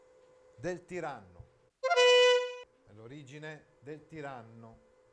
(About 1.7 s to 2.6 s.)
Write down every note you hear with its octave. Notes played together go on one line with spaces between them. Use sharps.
C5
F5
B4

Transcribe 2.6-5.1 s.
è l'origine del tiranno,